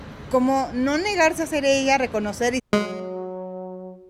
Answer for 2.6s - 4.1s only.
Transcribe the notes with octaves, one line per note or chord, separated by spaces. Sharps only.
F#3 G#3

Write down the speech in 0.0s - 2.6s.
como no negarse a ser ella, reconocer y